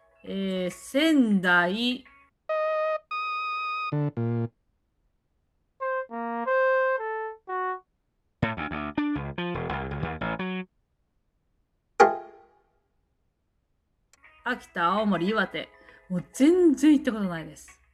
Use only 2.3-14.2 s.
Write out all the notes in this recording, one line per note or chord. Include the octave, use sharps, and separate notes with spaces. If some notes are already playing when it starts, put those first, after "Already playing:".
D#5
D#6
D3
A#2
C5
A#3
C5
A4
F#4
A2
D2
D2
D4
C#2
F3
E1
C2
C#2
D#2
A1
F#3
G#3 A3 F4 G4 G#4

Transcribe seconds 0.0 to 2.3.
えー、仙台、